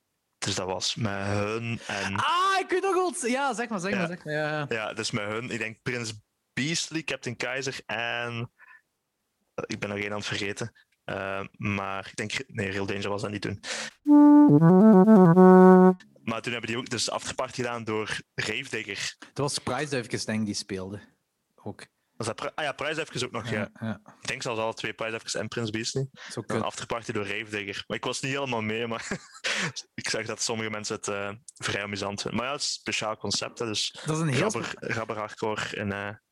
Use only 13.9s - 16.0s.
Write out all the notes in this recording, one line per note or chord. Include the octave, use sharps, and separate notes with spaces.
D4
D3
E3
F#3
A3
F#3
A3
F#3
E3
F#3